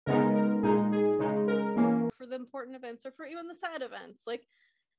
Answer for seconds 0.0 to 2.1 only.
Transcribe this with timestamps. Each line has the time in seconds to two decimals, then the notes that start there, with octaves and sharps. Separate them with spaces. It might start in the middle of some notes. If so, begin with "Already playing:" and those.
0.06 C#3 G#3 B3 D#4 A#4
0.35 A#4
0.63 A#2 G#3 D#4 G#4
0.92 G#4
1.19 C#3 G#3 D#4
1.48 A#4
1.76 E3 A#3 C#4